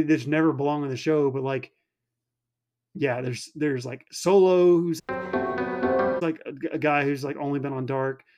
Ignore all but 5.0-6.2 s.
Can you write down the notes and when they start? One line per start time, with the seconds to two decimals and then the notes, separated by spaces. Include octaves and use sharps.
5.09 F#3 C4
5.33 A3 C4 F#4 C5
5.58 F#3 B3
5.82 A3 C4 F#4 C5
5.99 G3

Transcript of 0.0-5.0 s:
they just never belong on the show, but like, yeah, there's there's like Solo, who's